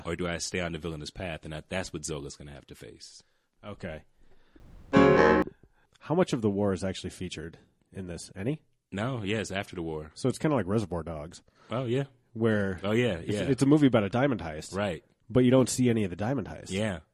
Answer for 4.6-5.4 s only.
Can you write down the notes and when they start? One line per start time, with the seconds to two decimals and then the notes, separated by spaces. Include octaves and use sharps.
4.93 C#3 F#3 C5
5.16 D#2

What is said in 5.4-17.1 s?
How much of the war is actually featured in this? Any? no yes after the war So it's kind of like Reservoir Dogs, oh yeah where oh yeah it's, yeah it's a movie about a diamond heist, right but you don't see any of the diamond heist. yeah